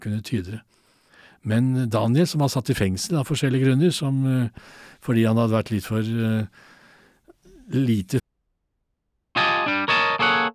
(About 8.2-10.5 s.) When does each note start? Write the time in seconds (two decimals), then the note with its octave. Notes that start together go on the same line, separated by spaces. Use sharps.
9.36 F4 G4 D#5 G#5 A5
9.66 G3 D4
9.88 A#4 C#5 D#5 A5
10.19 A#3 G#4 A4 C#5 F#5